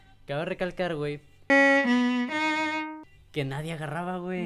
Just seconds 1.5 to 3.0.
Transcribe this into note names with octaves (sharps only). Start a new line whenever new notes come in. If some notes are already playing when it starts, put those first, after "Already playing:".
Already playing: C#4
B3
D#4